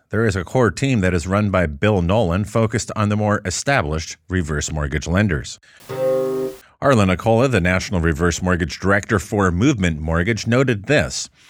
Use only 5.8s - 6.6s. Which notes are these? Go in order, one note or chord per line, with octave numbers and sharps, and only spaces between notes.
C3 D#3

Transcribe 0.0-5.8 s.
There is a core team that is run by Bill Nolan, focused on the more established reverse mortgage lenders.